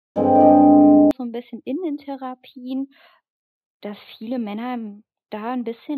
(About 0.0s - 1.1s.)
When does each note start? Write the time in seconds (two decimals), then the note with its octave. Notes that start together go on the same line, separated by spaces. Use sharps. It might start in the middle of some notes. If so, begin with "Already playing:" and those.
0.16 G2 D3 G#3 C4 D#5
0.35 D5
0.40 D#5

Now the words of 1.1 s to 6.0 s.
so ein bisschen in den Therapien, dass viele Männer da ein bisschen